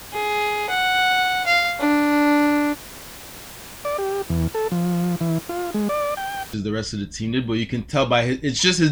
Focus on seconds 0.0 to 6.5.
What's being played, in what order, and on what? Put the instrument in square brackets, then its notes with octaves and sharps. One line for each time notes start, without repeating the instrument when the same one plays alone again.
[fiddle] G#4
F#5
F5
D4
[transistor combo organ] D5
G4
E2
A4
F3
E3
F4
G#3
D5
G5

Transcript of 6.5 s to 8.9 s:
as the rest of the team did, but you can tell by his it's just his